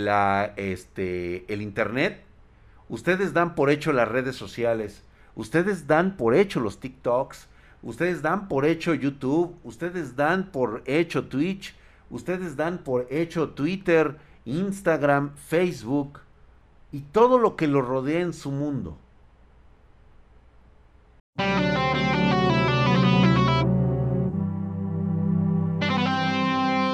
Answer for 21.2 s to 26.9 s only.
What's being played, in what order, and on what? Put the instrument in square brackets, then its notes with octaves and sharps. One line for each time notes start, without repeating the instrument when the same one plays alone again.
[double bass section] D2 C3 F#3 [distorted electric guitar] G3
[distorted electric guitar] D4
C4
C4
D4
F#4
E4
D4
B3
C4
B3
E4
F#4
E4
[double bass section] G2 E3 G3
[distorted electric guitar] D4
C4
B3
C4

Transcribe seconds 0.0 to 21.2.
este, el Internet. Ustedes dan por hecho las redes sociales. Ustedes dan por hecho los TikToks. Ustedes dan por hecho YouTube. Ustedes dan por hecho Twitch. Ustedes dan por hecho Twitter, Instagram, Facebook y todo lo que lo rodea en su mundo.